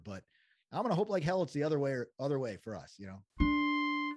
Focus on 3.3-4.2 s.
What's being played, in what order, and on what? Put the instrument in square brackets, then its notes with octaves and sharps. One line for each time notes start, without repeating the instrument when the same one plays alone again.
[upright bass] D4 [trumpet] C6